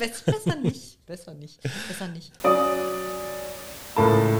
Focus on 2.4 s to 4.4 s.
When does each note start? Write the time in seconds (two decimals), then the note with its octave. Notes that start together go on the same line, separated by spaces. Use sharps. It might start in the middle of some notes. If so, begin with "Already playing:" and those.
2.44 F#3 C#4 D5 D#6
3.96 C#2 A2 A#4 A5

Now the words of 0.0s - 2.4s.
Besser nicht, besser nicht, besser nicht.